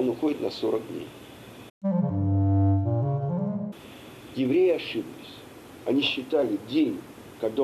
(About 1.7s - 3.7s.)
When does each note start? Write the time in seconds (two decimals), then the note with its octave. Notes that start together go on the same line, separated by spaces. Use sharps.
1.84 G3
1.92 F3
2.01 C#3
2.10 G2
2.83 A#2
3.02 C#3
3.19 C#3
3.29 F3
3.38 G3
3.47 G#3